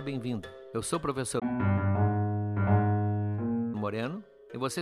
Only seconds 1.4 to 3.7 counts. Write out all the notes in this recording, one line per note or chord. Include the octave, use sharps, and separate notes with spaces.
B2
G2
G2
G#2
G2
G#2
A#2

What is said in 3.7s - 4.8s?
Moreno e você